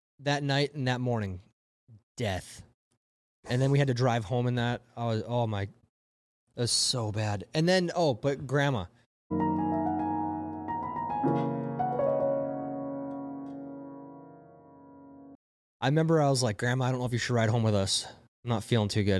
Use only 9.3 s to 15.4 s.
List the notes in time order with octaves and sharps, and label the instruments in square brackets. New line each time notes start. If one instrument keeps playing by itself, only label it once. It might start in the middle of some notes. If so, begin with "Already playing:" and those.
Already playing: [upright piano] F#2 D#3 A#3 A#5 B5
A#5
G#5
E5
F#5
G#5
A#5
B5
A#5
G#5
C#3 E3 A#3 C#4
F#5
B4
C#5
D#5
C#5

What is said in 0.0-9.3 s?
that night and that morning, death. And then we had to drive home in that. I was, oh my, it was so bad. And then, oh, but grandma.